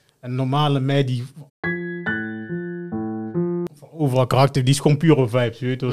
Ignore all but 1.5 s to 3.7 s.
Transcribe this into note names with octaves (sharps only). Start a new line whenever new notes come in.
F3 G#6 B6
A2 F#6 A6
F3
A2
F3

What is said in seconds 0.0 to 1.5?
een normale meid die